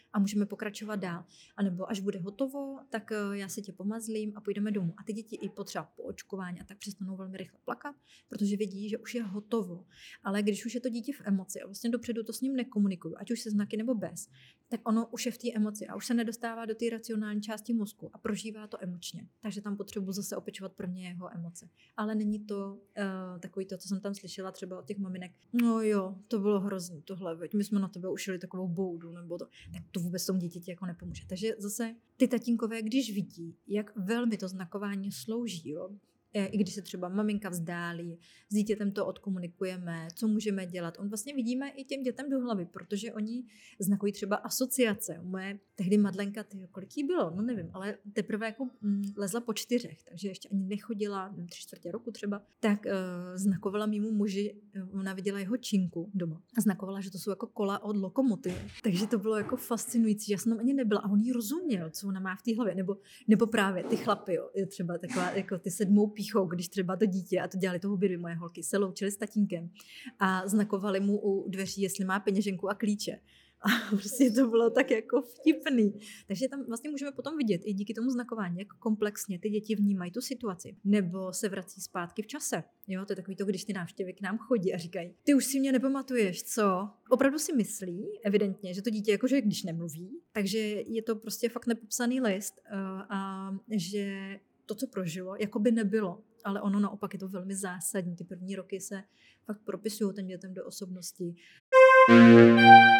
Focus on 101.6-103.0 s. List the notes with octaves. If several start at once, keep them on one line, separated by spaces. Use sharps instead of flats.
C5
A#2
G5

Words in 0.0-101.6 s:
a můžeme pokračovat dál. A nebo až bude hotovo, tak eh, já si tě pomazlím a půjdeme domů. A ty děti i potřeba po očkování a tak přestanou velmi rychle plakat, protože vědí, že už je hotovo. Ale když už je to dítě v emoci a vlastně dopředu to s ním nekomunikuju, ať už se znaky nebo bez, tak ono už je v té emoci a už se nedostává do té racionální části mozku a prožívá to emočně. Takže tam potřebuji zase opečovat prvně jeho emoce. Ale není to uh, takový to, co jsem tam slyšela třeba od těch maminek. No jo, to bylo hrozný tohle, veď my jsme na tebe ušili takovou boudu nebo to. Tak to vůbec tomu dítěti jako nepomůže. Takže zase ty tatínkové, když vidí, jak velmi to znakování slouží, jo, i když se třeba maminka vzdálí, s dítětem to odkomunikujeme, co můžeme dělat. On vlastně vidíme i těm dětem do hlavy, protože oni znakují třeba asociace. Moje tehdy Madlenka, ty, kolik jí bylo, no nevím, ale teprve jako mm, lezla po čtyřech, takže ještě ani nechodila, nevím, tři čtvrtě roku třeba, tak uh, znakovala mimo muži, ona viděla jeho činku doma a znakovala, že to jsou jako kola od lokomotivy. Takže to bylo jako fascinující, já jsem ani nebyla a on jí rozuměl, co ona má v té hlavě, nebo, nebo právě ty chlapy, jo, třeba taková, jako ty sedmou píchou, když třeba to dítě, a to dělali toho byly moje holky, se loučili s tatínkem a znakovali mu u dveří, jestli má peněženku a klíče. A prostě to bylo tak jako vtipný. Takže tam vlastně můžeme potom vidět i díky tomu znakování, jak komplexně ty děti vnímají tu situaci. Nebo se vrací zpátky v čase. Jo, to je takový to, když ty návštěvy k nám chodí a říkají, ty už si mě nepamatuješ, co? Opravdu si myslí, evidentně, že to dítě jakože když nemluví, takže je to prostě fakt nepopsaný list eh, a že to, co prožilo, jako by nebylo. Ale ono naopak je to velmi zásadní. Ty první roky se fakt propisují těm dětem do osobnosti.